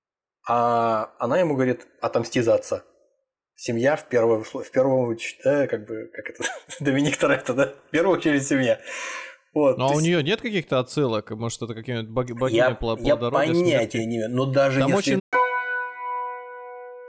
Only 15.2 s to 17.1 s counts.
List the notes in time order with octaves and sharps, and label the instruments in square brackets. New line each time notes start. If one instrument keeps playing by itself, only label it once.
[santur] B4 F#5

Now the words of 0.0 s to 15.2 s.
А она ему говорит, отомсти за отца. Семья в первую, в первую очередь, да, как бы, как это, Доминик Торетто, да, в первую очередь семья. Вот, ну, а есть... у нее нет каких-то отсылок? Может, это какие-нибудь богиня я, плодородия? Я понятия не имею, но даже Там очень так...